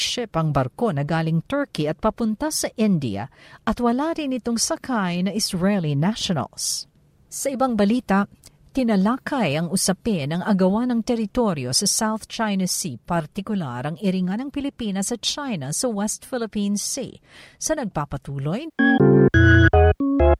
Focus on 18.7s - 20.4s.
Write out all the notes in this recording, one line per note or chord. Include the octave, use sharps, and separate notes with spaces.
A#3 C#4 G5 G#6
C#3 G3 C4 F4 G4 A4
F2 A#2 E4 F#6 G#6
E2 G#4 D#5 F#5
C#4
D2 F4 C5 E5 G#5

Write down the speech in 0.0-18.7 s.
ship ang barko na galing Turkey at papunta sa India at wala rin itong sakay na Israeli nationals. Sa ibang balita, Tinalakay ang usapin ng agawan ng teritoryo sa South China Sea, partikular ang iringan ng Pilipinas sa China sa West Philippine Sea sa nagpapatuloy